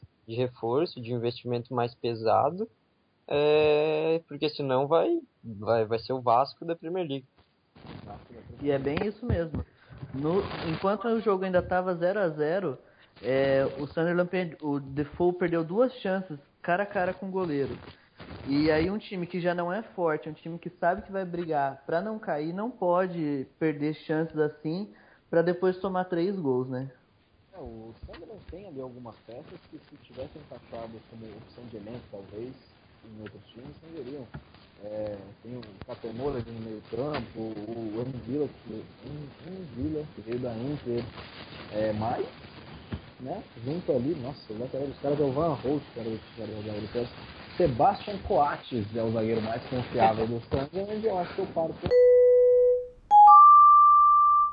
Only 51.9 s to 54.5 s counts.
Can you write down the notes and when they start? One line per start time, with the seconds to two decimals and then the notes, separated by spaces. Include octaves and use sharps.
51.91 B4
53.11 G#5
53.27 D6